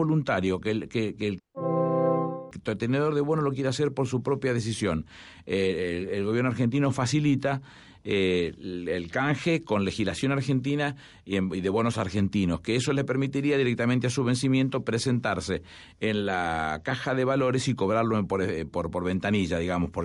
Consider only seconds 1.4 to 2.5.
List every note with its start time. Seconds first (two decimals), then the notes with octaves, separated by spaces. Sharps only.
1.58 C3 E3 C4 C5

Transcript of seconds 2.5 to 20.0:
tenedor de bonos lo quiera hacer por su propia decisión. Eh, el, gobierno argentino facilita eh, el, canje con legislación argentina y, en- de bonos argentinos, que eso le permitiría directamente a su vencimiento presentarse en la caja de valores y cobrarlo en- por, eh, por, por ventanilla, digamos, por